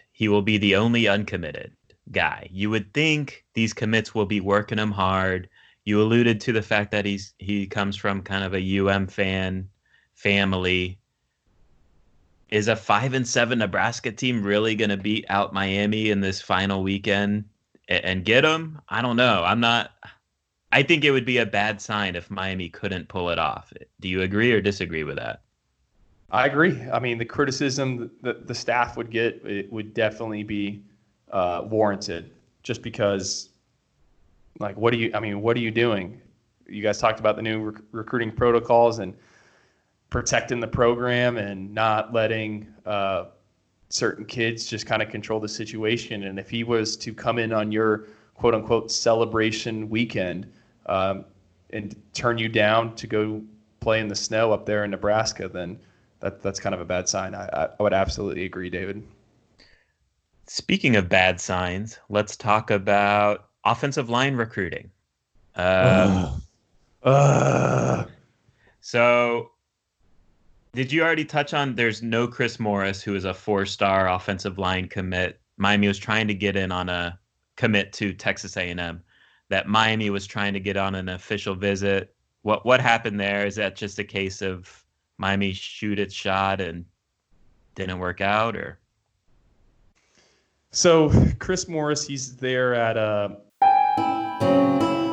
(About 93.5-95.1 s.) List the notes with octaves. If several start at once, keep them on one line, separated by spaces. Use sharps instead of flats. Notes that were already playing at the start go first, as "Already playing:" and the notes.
G5 G#5
E4
C#3 F#3 C4
E4